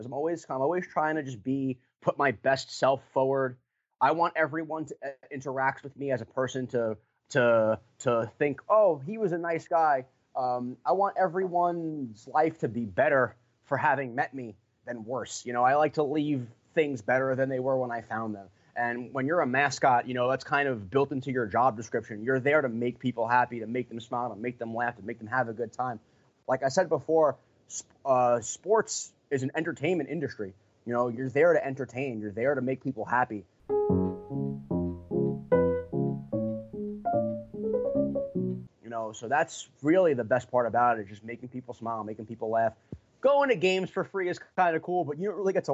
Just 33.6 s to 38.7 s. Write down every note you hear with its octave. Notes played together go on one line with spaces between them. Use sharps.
G#4
F#2
C#3 G#3
F2
C#3 F3 G#3
F2 B4
C#3 F3 G#3
A2 C#5
G#3
F5
A2 D5
G#3
A4
B4
C#5
C#2 D5
C#5
B2 F#3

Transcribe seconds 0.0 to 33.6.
Is I'm always I'm always trying to just be put my best self forward. I want everyone to uh, interact with me as a person to to to think, oh, he was a nice guy. Um, I want everyone's life to be better for having met me than worse. You know, I like to leave things better than they were when I found them. And when you're a mascot, you know, that's kind of built into your job description. You're there to make people happy, to make them smile, to make them laugh, to make them have a good time. Like I said before, uh, sports is an entertainment industry. You know, you're there to entertain, you're there to make people happy.